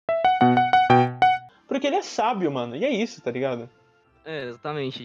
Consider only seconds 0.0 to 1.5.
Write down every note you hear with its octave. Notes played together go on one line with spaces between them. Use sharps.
E5
F#5
B2 F#5
F#5
F#5
B2 G5
F#5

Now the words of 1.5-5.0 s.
Porque ele é sábio, mano. E é isso, tá ligado? É, exatamente.